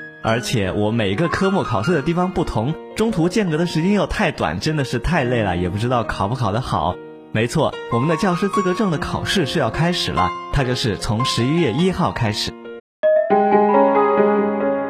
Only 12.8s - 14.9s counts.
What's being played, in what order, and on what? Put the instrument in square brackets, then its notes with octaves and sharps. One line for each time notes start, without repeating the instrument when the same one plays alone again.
[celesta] D#5
E5
[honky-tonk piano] G#3 [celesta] G5
[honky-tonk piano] G#3 [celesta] G#5
[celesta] B5
[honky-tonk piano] C#4 [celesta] A#5
[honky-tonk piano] G#4 [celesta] D#6
[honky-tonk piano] G#3
G#3
C#4